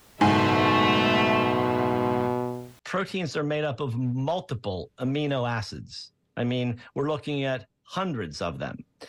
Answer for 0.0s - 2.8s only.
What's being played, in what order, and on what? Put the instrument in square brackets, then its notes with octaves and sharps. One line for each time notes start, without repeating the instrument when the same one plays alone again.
[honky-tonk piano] F#1 G#2 G#5 [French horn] B2 [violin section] A3 E5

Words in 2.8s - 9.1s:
Proteins are made up of multiple amino acids. I mean, we're looking at hundreds of them.